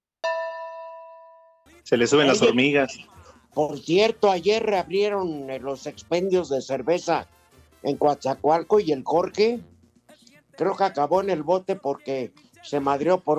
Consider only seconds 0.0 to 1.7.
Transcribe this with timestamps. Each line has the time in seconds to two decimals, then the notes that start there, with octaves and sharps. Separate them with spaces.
0.24 E5 B5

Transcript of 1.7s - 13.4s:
Se le suben las hormigas. Por cierto, ayer reabrieron eh, los expendios de cerveza en Coatzacoalco y el Jorge creo que acabó en el bote porque se madrió por